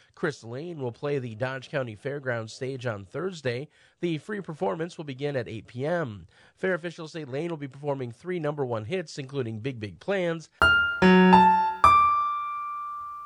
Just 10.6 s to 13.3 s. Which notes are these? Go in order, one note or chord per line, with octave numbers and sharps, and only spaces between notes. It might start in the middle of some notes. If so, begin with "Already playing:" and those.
F6
F#3
A5
D6